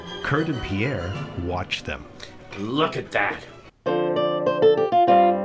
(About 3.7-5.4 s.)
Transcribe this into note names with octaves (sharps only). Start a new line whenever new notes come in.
D3 F3 C4 C5
D5
C5
A4
G4
F4
G2 G3 C4 F4